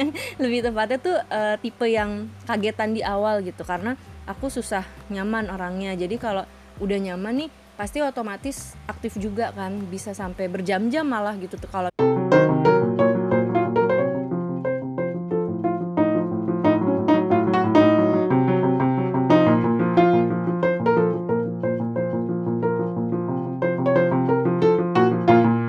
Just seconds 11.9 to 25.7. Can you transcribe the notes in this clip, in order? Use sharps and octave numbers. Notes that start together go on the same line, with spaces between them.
C3 A4
F#3
D#3 C5
C3
F#3 A#4
A#2
A#2 C#5
F#3
A#2 C5
F#3
F4
A#2
A#4
F#3
C5
C3 C#5
C3
F3
C3
C3 C5
C3
F3 C5
F3
F3 A4
A2
F3 F4
F3
A2 D#4
F3
A2
F3
A2 D#4
F#3
C#4
A2
D#4
F#3
A2 F4
F#3
F#4
A2
D#4
A2
F#3
F#3
C3
F#3
C3
C3
F#3
C3
F3 D#4
A#2
A#2
F3
F3 F4
A#2
F3
F3
F3 C5
A#2
A#4
F3 A4
F3
A#2 A#4
F3
A#2 C5
A#2
F3 C5
A#2
F3
A#2
F3 A#4
F3
A#2
F3
C3
C3
F3 C5
C3
C#5
F3 C5
C3
C3 A#4
F3
F3 A4
F3
A#2 F#4
F3
A#2 F4
A#2